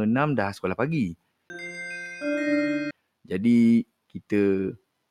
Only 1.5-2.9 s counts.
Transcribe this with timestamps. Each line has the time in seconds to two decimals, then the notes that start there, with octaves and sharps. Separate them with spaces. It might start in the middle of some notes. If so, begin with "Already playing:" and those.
Already playing: F3 G6
1.59 C7
1.75 C7
1.91 D#7
2.06 C7
2.21 D4 F6
2.33 D#4 A#6
2.46 D3 D4
2.53 F6
2.68 A#6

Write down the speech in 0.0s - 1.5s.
enam dah sekolah pagi.